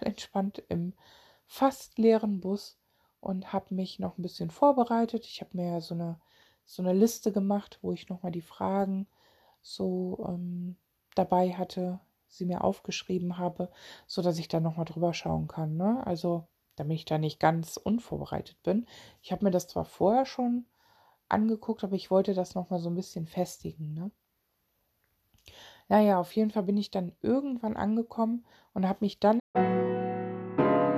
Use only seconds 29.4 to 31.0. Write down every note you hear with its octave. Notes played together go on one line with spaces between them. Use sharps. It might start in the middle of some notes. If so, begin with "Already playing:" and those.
A2 F#3 B3 F#4
C#3 F3 G#3 B3 D4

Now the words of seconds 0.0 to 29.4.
entspannt im fast leeren Bus und habe mich noch ein bisschen vorbereitet. Ich habe mir ja so eine so eine Liste gemacht, wo ich nochmal die Fragen so ähm, dabei hatte, sie mir aufgeschrieben habe, so dass ich da nochmal drüber schauen kann. Ne? Also, damit ich da nicht ganz unvorbereitet bin. Ich habe mir das zwar vorher schon angeguckt, aber ich wollte das nochmal so ein bisschen festigen. Ne? Naja, auf jeden Fall bin ich dann irgendwann angekommen und habe mich dann